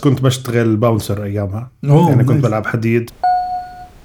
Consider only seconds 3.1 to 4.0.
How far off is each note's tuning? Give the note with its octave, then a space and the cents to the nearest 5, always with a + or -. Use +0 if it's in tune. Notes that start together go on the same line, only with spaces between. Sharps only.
F#5 -30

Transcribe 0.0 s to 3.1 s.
كنت بشتغل باونسر أيامها أوه، يعني كنت. بلعب حديد